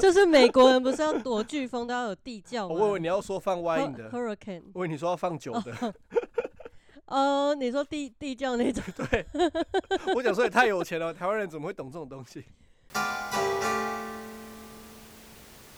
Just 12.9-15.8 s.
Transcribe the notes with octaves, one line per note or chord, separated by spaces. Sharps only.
G#3 B3 F4 D5 F5 G5
C2 G2 C#4 G4 B4 B5
A3 C#4 D4 F4 G4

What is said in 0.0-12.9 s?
就是美国人不是要躲飓风都要有地窖吗？我以为你要说放 wine 的，hurricane。我以为你说要放酒的。哦， 你说地地窖那种？对，我想说也太有钱了，台湾人怎么会懂这种东西？